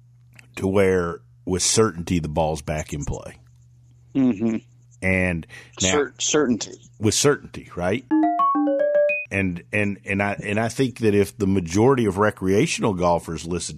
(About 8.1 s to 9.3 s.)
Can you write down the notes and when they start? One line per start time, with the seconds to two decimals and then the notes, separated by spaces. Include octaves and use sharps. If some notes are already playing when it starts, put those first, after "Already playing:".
8.11 D#4
8.23 F5
8.39 C#6
8.55 D4
8.67 C#5
8.80 D5
8.95 D5
9.09 D#7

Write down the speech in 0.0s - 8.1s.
to where with certainty the ball's back in play. Mm-hmm And now, Cer- certainty. with certainty, right?